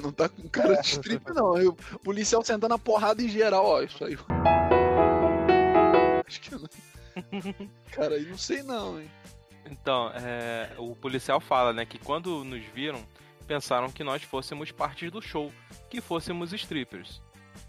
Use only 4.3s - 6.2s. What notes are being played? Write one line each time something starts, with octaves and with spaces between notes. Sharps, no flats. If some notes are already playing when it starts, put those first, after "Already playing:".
Already playing: F#1 E2 E3
E5 G#5
F#4 B4
E4 G#4
E4
F#4
E4 G#4
F#4 B4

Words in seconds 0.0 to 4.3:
Não tá com cara de stripper não. Aí o policial sentando a porrada em geral, ó, isso aí eu